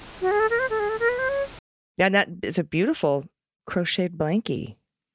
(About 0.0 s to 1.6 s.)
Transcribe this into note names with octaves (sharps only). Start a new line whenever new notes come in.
F#4
G#4
A4
A#4
C5
A4
G#4
A4
A#4
B4
C5
C#5